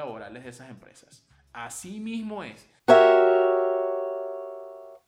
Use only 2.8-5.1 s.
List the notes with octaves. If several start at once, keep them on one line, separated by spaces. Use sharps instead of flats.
F#4 G4 A#4 C#5 E5